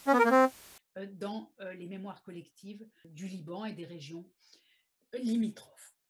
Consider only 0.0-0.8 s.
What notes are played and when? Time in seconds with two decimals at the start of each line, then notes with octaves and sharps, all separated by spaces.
0.07 C#4
0.13 B3
0.19 A#4
0.25 A#3
0.31 C4